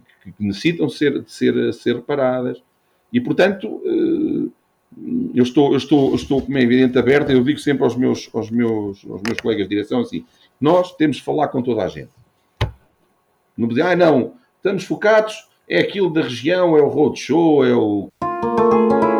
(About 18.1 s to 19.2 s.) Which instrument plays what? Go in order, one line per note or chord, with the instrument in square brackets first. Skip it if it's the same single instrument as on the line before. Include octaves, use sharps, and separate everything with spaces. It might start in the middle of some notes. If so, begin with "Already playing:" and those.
[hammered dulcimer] F4
A#3
A3
G#4
C#4
E4